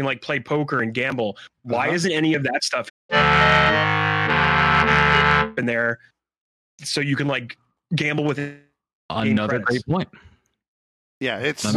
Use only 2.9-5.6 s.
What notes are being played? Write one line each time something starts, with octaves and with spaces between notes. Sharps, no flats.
D2 D3 F3 D5
D#5
G#2 D#3
D#2 D3 F3
D2 D3 F3
G#4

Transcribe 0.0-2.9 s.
like play poker and gamble. Why Uh-huh. isn't any of that stuff